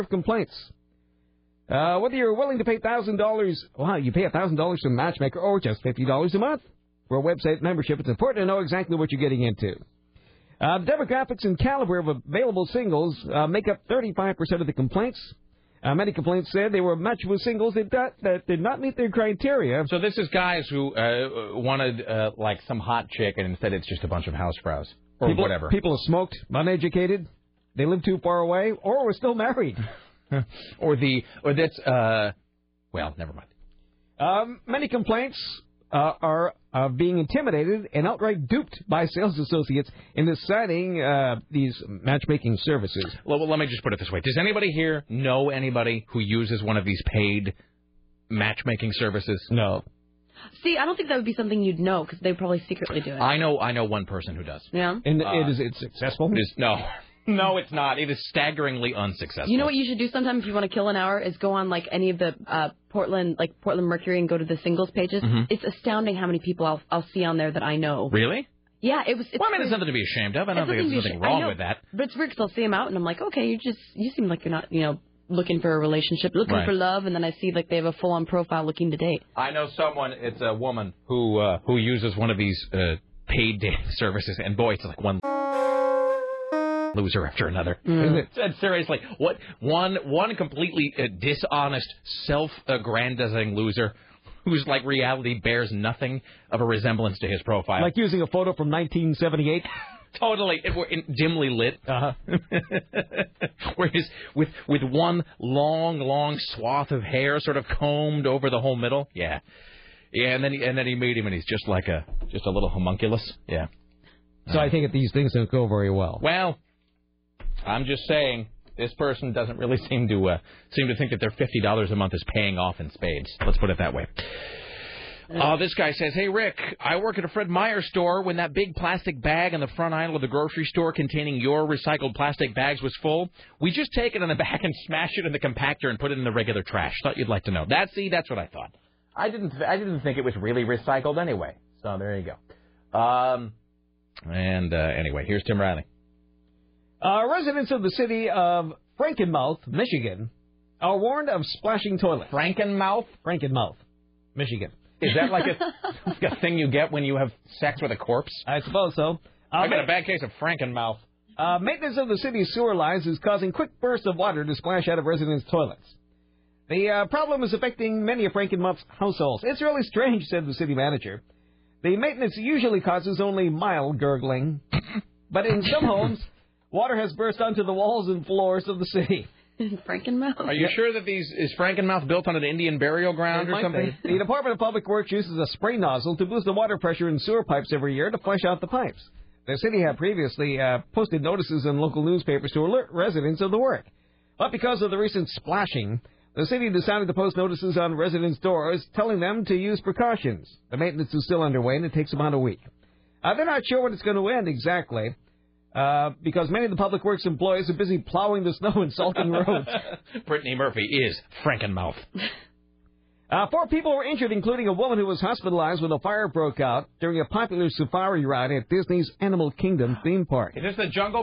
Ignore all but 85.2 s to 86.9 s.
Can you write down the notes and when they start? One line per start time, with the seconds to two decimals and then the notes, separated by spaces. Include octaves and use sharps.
85.23 C#4 D#4
85.51 C5
86.52 D#4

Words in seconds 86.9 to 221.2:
loser after another. Mm. It's seriously, what one one completely uh, dishonest, self-aggrandizing loser whose like reality bears nothing of a resemblance to his profile. Like using a photo from 1978. totally it, were in, dimly lit. Uh-huh. Whereas with with one long, long swath of hair sort of combed over the whole middle. Yeah. Yeah, and then he, and then he meet him and he's just like a just a little homunculus. Yeah. So I think that these things don't go very well. Well, I'm just saying this person doesn't really seem to uh, seem to think that their fifty dollars a month is paying off in spades. Let's put it that way. Uh, this guy says, "Hey Rick, I work at a Fred Meyer store. When that big plastic bag in the front aisle of the grocery store containing your recycled plastic bags was full, we just take it in the back and smash it in the compactor and put it in the regular trash. Thought you'd like to know. That see, that's what I thought. I didn't. I didn't think it was really recycled anyway. So there you go. Um, and uh, anyway, here's Tim Riley. Uh, residents of the city of Frankenmouth, Michigan, are warned of splashing toilets. Frankenmouth? Frankenmouth, Michigan. Is that like a, like a thing you get when you have sex with a corpse? I suppose so. I got a bad case of Frankenmouth. Uh, maintenance of the city's sewer lines is causing quick bursts of water to splash out of residents' toilets. The uh, problem is affecting many of Frankenmuth's households. It's really strange, said the city manager. The maintenance usually causes only mild gurgling, but in some homes, water has burst onto the walls and floors of the city. Frankenmouth. Are you sure that these is Frankenmouth built on an Indian burial ground It or something? be. The Department of Public Works uses a spray nozzle to boost the water pressure in sewer pipes every year to flush out the pipes. The city had previously uh, posted notices in local newspapers to alert residents of the work. But because of the recent splashing, the city decided to post notices on residents' doors telling them to use precautions. The maintenance is still underway and it takes about a week. Uh, they're not sure when it's going to end exactly. Uh, because many of the public works employees are busy plowing the snow and salting roads. Brittany Murphy is Frankenmouth. Uh, four people were injured, including a woman who was hospitalized when a fire broke out during a popular safari ride at Disney's Animal Kingdom theme park. Is this the Jungle